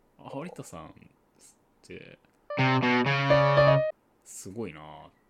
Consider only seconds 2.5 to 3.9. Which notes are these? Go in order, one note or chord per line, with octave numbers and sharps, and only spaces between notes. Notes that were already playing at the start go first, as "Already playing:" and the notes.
Already playing: D5
C3
B2
C#3
D5
D5
D#5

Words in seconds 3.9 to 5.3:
すごいなっ